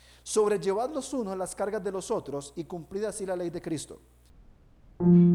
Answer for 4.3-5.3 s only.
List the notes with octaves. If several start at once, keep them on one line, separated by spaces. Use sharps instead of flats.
F3